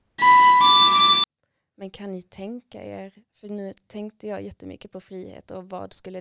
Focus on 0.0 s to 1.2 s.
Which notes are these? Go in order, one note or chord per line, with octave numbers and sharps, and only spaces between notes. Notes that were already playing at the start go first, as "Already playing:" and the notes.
B5
D6